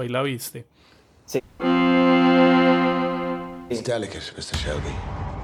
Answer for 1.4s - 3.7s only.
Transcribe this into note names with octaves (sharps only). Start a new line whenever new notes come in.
F3 C4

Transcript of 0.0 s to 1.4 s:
Ahí la viste. Sí.